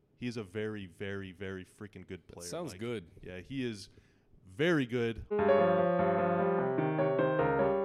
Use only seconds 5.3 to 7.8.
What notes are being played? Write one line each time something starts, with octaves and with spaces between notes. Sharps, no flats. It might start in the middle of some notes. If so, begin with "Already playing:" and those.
Already playing: G#3
G2
C#5
F3
F3
G2
F3
G3
C3
D#3
C3 C#5
D#3 C5
C#2 A#4
G3 C#5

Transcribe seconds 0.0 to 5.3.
He is a very, very, very freaking good player. sounds Mike. good. Yeah, he is very good.